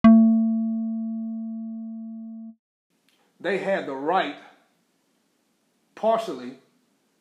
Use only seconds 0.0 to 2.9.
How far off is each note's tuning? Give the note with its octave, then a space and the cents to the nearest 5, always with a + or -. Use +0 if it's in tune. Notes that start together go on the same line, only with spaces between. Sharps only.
A3 +35